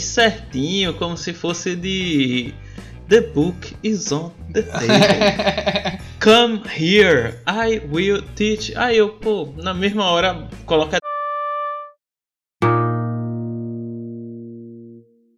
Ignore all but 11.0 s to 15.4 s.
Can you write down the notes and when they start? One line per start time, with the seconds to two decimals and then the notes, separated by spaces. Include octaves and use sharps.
11.04 D5
12.62 A#2 D#4